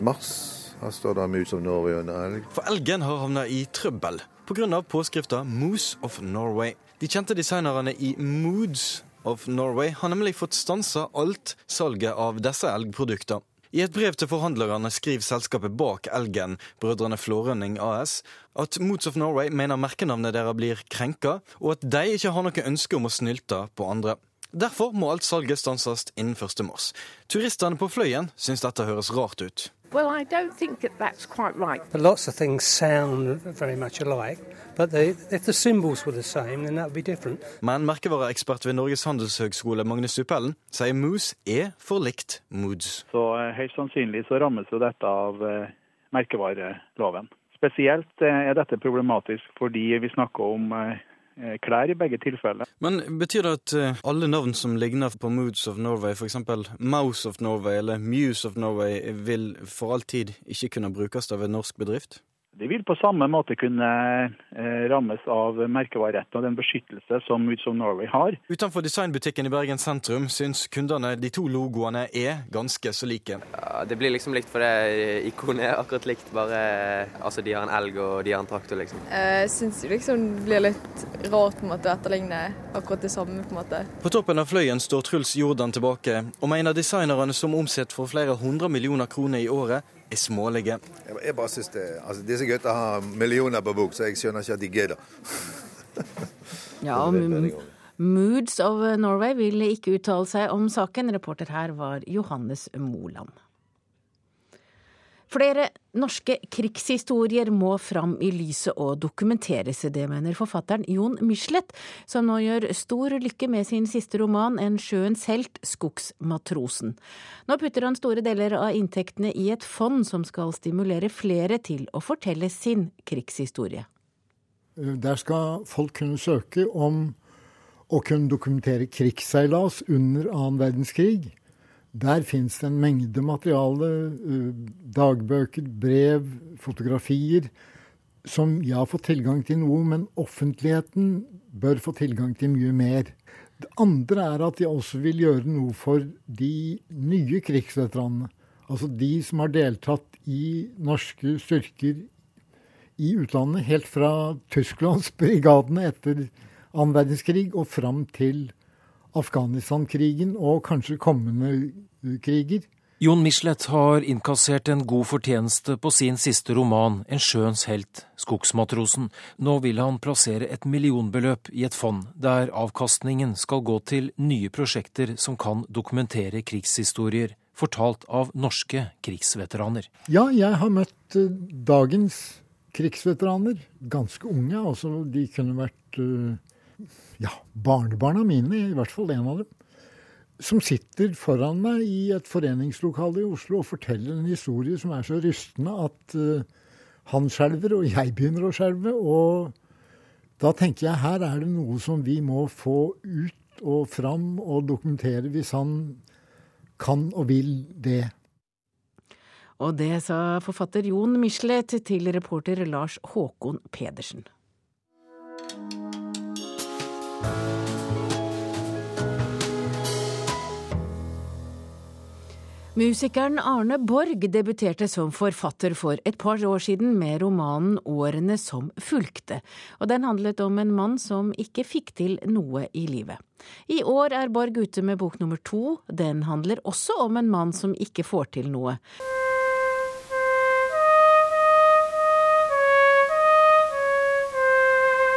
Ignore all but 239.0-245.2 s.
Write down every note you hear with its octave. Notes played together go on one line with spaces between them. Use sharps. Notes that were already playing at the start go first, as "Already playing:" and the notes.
Already playing: C5
C5
D#5
D#5
D#5
C#5
D#5
C#5
C5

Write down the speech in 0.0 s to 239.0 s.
mars. Her står det Moose of Norway under elg. For elgen har havna i trøbbel pga. påskrifta Moose of Norway. De kjente designerne i Moods of Norway har nemlig fått stansa alt salget av disse elgproduktene. I et brev til forhandlerne skriver selskapet bak Elgen, Brødrene Flårønning AS, at Moods of Norway mener merkenavnet deres blir krenka, og at de ikke har noe ønske om å snylte på andre. Derfor må alt salget stanses innen 1. mars. Turistene på Fløyen syns dette høres rart ut. Well, I don't think that that's quite right. But lots of things sound very much alike, but they, if the symbols were the same, then that would be different. Men merkevareekspert ved Norges handelshøgskole Magnus Suppellen sier Moose er for likt Moods. Så eh, Høyst sannsynlig så rammes jo dette av eh, merkevareloven. Spesielt eh, er dette problematisk fordi vi snakker om klær i begge tilfeller. Men betyr det at eh, alle navn som ligner på Moods of Norway, f.eks. Mouse of Norway eller Muse of Norway, vil for all tid ikke kunne brukes av en norsk bedrift? De vil på samme måte kunne eh, rammes av merkevareretten og den beskyttelse som Moods of Norway har. Utenfor designbutikken i Bergen sentrum syns kundene de to logoene er ganske så like. Ja, det blir liksom likt for det ikonet er akkurat likt, bare altså de har en elg og de har en traktor, liksom. Jeg syns liksom det blir litt rart på en måte å etterligne akkurat det samme, på en måte. På toppen av Fløyen står Truls Jordan tilbake, og mener designerne som omsetter for flere hundre millioner kroner i året, er smålige. Jeg bare synes det, altså Disse gutta har millioner på bok, så jeg skjønner ikke at de gidder. ja, Moods of Norway vil ikke uttale seg om saken. Reporter her var Johannes Moland. Flere norske krigshistorier må fram i lyset og dokumenteres. Det mener forfatteren Jon Michelet, som nå gjør stor lykke med sin siste roman, En sjøens helt, Skogsmatrosen. Nå putter han store deler av inntektene i et fond som skal stimulere flere til å fortelle sin krigshistorie. Der skal folk kunne søke om å kunne dokumentere krigsseilas under annen verdenskrig. Der fins det en mengde materiale, eh, dagbøker, brev, fotografier, som jeg har fått tilgang til noe, men offentligheten bør få tilgang til mye mer. Det andre er at jeg også vil gjøre noe for de nye krigsveteranene. Altså de som har deltatt i norske styrker i utlandet, helt fra Tysklandsbrigadene etter annen verdenskrig og fram til Afghanistan-krigen og kanskje kommende kriger. Jon Michelet har innkassert en god fortjeneste på sin siste roman, En sjøens helt, Skogsmatrosen. Nå vil han plassere et millionbeløp i et fond, der avkastningen skal gå til nye prosjekter som kan dokumentere krigshistorier, fortalt av norske krigsveteraner. Ja, jeg har møtt uh, dagens krigsveteraner. Ganske unge. altså De kunne vært uh, ja, barnebarna mine, i hvert fall en av dem som sitter foran meg i et foreningslokale i Oslo og forteller en historie som er så rystende at uh, han skjelver, og jeg begynner å skjelve. Og da tenker jeg her er det noe som vi må få ut og fram og dokumentere hvis han kan og vil det. Og det sa forfatter Jon Michelet til reporter Lars Håkon Pedersen. Musikeren Arne Borg debuterte som forfatter for et par år siden med romanen Årene som fulgte, og den handlet om en mann som ikke fikk til noe i livet. I år er Borg ute med bok nummer to. Den handler også om en mann som ikke får til noe.